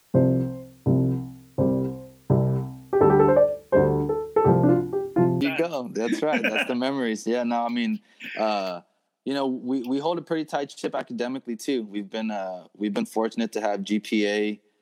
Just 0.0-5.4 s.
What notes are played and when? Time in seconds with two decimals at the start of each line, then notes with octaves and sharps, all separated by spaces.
0.14 C2 C3 F3 C5
0.86 C2 C3 F3
1.58 C2 C3 G3 C5
2.30 C2 C3 G3
2.93 G4
3.01 D2 D3 G3 A4
3.10 G4
3.20 A4
3.28 C5
3.36 D5
3.72 D2 D3 G3 C5
4.09 A4
4.36 A4
4.44 C2 C3 F3 G4
4.63 D4
4.68 F4
4.93 G4
5.16 C3 F3 F4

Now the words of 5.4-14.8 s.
There you go. That's right. That's the memories. Yeah. No, I mean, uh, you know, we, we hold a pretty tight ship academically too. We've been uh, we've been fortunate to have GPA